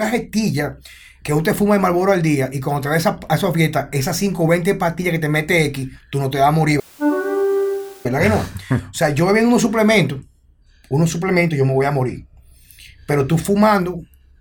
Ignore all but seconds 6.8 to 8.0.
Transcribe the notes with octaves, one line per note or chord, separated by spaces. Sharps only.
D4
F#4
G4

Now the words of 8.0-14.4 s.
¿verdad que no? O sea, yo bebiendo unos suplementos, unos suplementos, yo me voy a morir. Pero tú fumando,